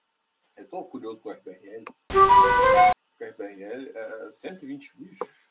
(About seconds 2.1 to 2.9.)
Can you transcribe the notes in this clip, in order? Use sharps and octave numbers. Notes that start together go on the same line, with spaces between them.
G4
B5
B4
C5
F#5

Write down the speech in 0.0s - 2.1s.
Eu tô curioso com a RBRL.